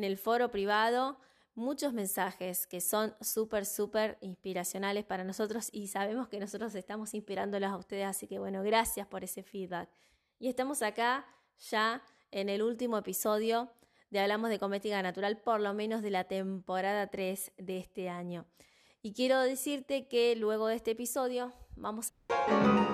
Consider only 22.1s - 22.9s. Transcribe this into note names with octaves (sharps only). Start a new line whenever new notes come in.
A#4 C5 C#5 F5 G#5
G#3 A3 C#4 F#4 A4 D5
C#2 G3 B4 D#6
A#5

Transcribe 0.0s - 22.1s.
el foro privado muchos mensajes que son súper, súper inspiracionales para nosotros y sabemos que nosotros estamos inspirándolos a ustedes, así que bueno, gracias por ese feedback. Y estamos acá ya en el último episodio de Hablamos de Cosmética Natural, por lo menos de la temporada 3 de este año. Y quiero decirte que luego de este episodio vamos